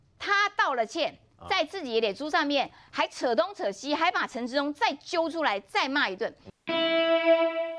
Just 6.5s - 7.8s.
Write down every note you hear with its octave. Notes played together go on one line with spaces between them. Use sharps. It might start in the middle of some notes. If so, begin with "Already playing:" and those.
E4